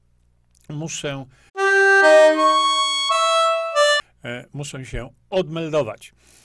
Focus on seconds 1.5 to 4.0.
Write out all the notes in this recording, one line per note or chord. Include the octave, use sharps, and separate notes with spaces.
G4
D#4
C#6
E5
D5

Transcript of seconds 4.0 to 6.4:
e, muszę się odmeldować.